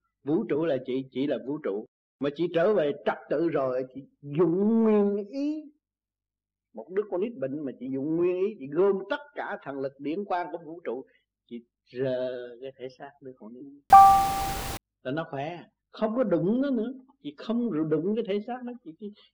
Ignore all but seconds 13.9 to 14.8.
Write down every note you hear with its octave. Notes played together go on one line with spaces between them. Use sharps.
G5 D6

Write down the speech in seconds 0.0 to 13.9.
Vũ trụ là chị chỉ là vũ trụ. Mà chị trở về trật tự rồi chị dùng nguyên ý. Một đứa con nít bệnh mà chị dùng nguyên ý chị gom tất cả thần lực điển quang của vũ trụ chị rờ cái thể xác đứa con nít.